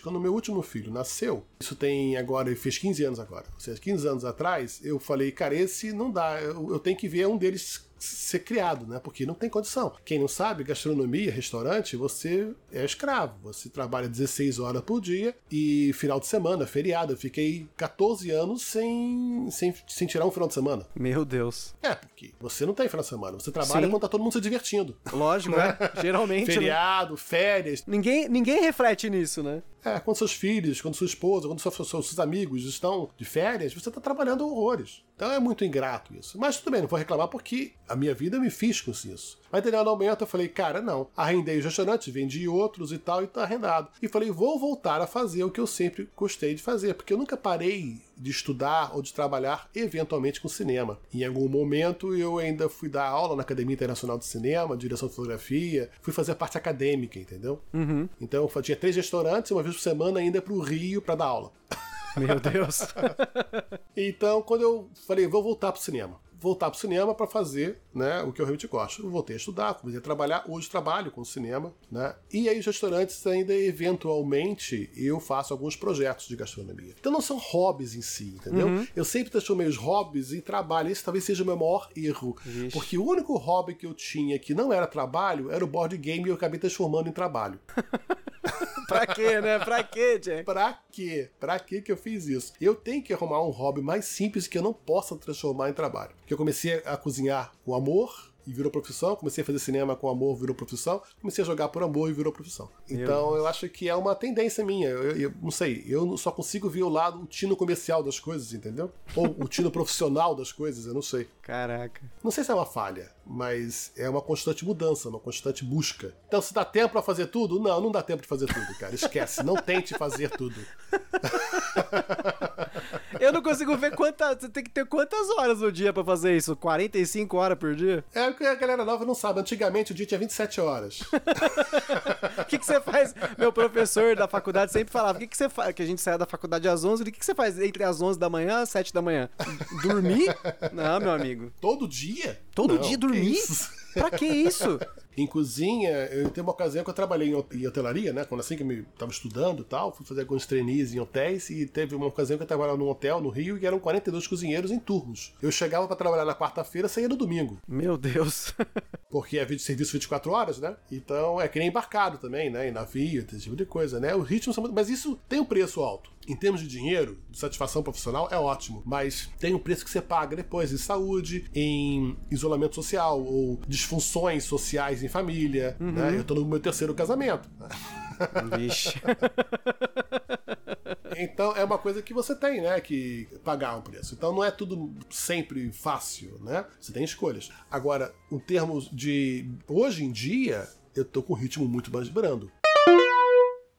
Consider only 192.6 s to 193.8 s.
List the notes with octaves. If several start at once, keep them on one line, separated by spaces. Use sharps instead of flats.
D#5
D5
F4
B4